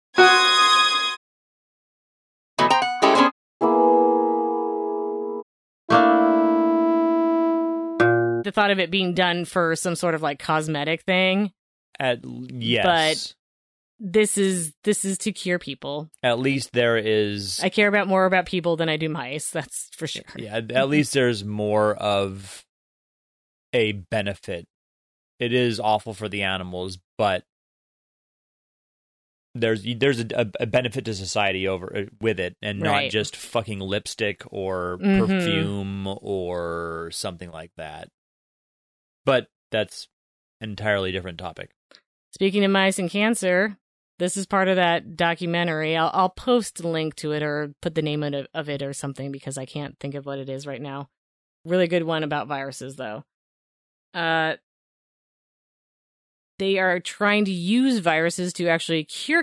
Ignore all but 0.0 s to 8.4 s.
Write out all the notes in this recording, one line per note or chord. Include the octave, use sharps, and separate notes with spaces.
F#4 F#5 C6 D#6 G#6
B2 E3 F#3 A3 B3
C5 G5 A#5
F#5
G#3 A3 C#4 E4 G4 A4
B3 C#4 D4 G#4 C5
A#3 B3 E4 G#4
A3 A#3 D4 E4
A#2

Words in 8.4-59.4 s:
the thought of it being done for some sort of like cosmetic thing. at yes, But This is this is to cure people. at least there is I care about more about people than I do mice, that's for sure. yeah, at least there's more of a benefit. It is awful for the animals, but there's there's a, a benefit to society over uh, with it, and not Right. just fucking lipstick or Mhm. perfume or something like that. But that's an entirely different topic. Speaking of mice and cancer, this is part of that documentary. I'll, I'll post a link to it or put the name of of it or something because I can't think of what it is right now. Really good one about viruses, though. Uh, they are trying to use viruses to actually cure